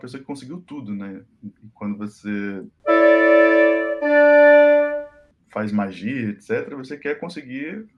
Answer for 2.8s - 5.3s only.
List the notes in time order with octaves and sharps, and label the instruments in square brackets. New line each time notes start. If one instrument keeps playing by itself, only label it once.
[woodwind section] E4 A4 C#5 D5
D4 D5